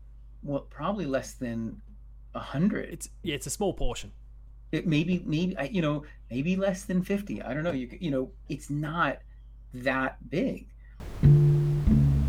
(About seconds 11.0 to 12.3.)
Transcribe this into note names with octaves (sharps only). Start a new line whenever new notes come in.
D3 F4
C#2 A3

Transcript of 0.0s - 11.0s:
well, probably less than a hundred. It's yeah, it's a small portion. It maybe maybe you know maybe less than 50 i don't know you you know it's not that big